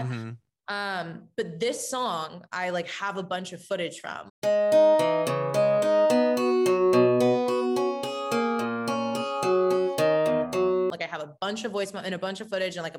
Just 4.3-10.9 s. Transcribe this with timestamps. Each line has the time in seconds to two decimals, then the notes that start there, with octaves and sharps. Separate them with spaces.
4.43 G#3
4.72 D#4
4.99 E3
5.27 C#3
5.54 G#3
5.82 D#4
6.10 B3
6.37 F#4
6.66 F#3
6.93 B2
7.20 B3
7.48 F#4
7.76 C#4
8.03 G#4
8.32 A#3
8.59 A#2
8.88 C#4
9.15 G#4
9.43 F#3
9.70 C#4
9.98 D#3
10.26 E2
10.53 F#3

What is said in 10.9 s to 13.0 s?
Like I have a bunch of voice and a bunch of footage and like a